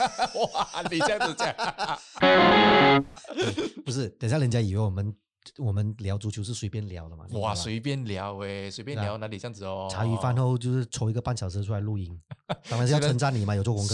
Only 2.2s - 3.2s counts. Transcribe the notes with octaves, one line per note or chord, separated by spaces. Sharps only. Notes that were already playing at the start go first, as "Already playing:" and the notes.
F#3 C#4
G#2 F4
A2 G#4
F#3
C#3